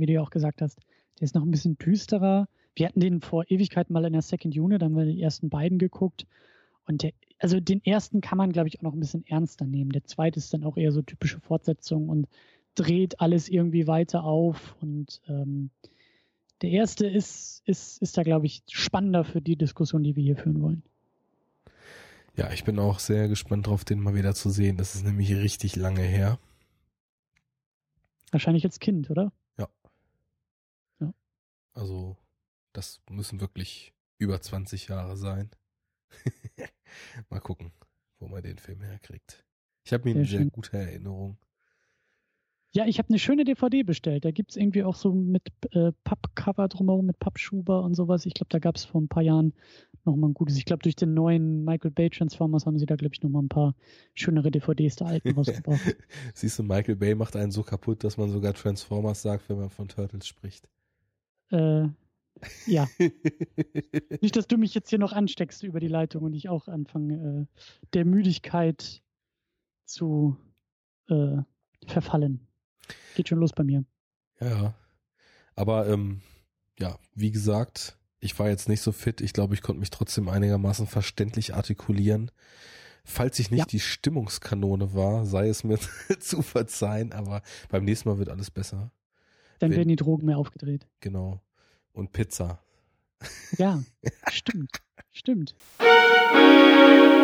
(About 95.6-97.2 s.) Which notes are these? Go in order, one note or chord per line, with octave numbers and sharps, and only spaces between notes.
A#4 F#5
C#4 D#4 F#4 A#4 C#5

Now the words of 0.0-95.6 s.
du ja auch gesagt hast, der ist noch ein bisschen düsterer. Wir hatten den vor Ewigkeit mal in der Second Unit, da haben wir die ersten beiden geguckt. Und der, also den ersten kann man, glaube ich, auch noch ein bisschen ernster nehmen. Der zweite ist dann auch eher so typische Fortsetzung und dreht alles irgendwie weiter auf. Und ähm, der erste ist, ist, ist da, glaube ich, spannender für die Diskussion, die wir hier führen wollen. Ja, ich bin auch sehr gespannt drauf, den mal wieder zu sehen. Das ist nämlich richtig lange her. Wahrscheinlich als Kind, oder? Also, das müssen wirklich über 20 Jahre sein. mal gucken, wo man den Film herkriegt. Ich habe mir Sehr eine sehr schön. gute Erinnerung. Ja, ich habe eine schöne DVD bestellt. Da gibt's irgendwie auch so mit äh, Pappcover drumherum, mit Pappschuber und sowas. Ich glaube, da gab's vor ein paar Jahren nochmal ein gutes. Ich glaube, durch den neuen Michael Bay Transformers haben sie da, glaube ich, nochmal ein paar schönere DVDs der alten rausgebracht. Siehst du, Michael Bay macht einen so kaputt, dass man sogar Transformers sagt, wenn man von Turtles spricht. Äh, ja. Nicht, dass du mich jetzt hier noch ansteckst über die Leitung und ich auch anfange, äh, der Müdigkeit zu äh, verfallen. Geht schon los bei mir. Ja, ja. Aber ähm, ja, wie gesagt, ich war jetzt nicht so fit. Ich glaube, ich konnte mich trotzdem einigermaßen verständlich artikulieren. Falls ich nicht ja. die Stimmungskanone war, sei es mir zu verzeihen, aber beim nächsten Mal wird alles besser. Dann Wenn, werden die Drogen mehr aufgedreht. Genau. Und Pizza. Ja, stimmt. Stimmt.